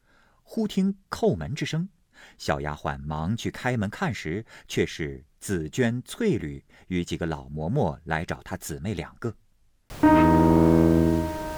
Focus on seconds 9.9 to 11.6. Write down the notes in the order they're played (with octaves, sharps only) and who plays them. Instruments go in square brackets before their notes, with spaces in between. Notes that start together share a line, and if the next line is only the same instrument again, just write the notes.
[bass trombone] E2 [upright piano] D#4